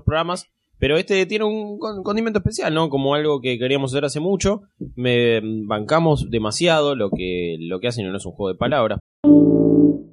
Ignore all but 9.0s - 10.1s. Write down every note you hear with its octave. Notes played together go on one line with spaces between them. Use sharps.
A1 D4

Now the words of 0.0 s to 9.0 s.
programas. Pero este tiene un con- condimento especial, ¿no? Como algo que queríamos hacer hace mucho. Me bancamos demasiado lo que, lo que hacen, no es un juego de palabras,